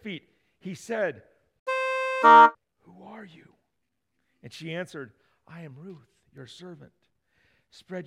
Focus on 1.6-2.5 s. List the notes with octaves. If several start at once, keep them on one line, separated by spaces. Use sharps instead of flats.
C5
A#3 D#4 A#4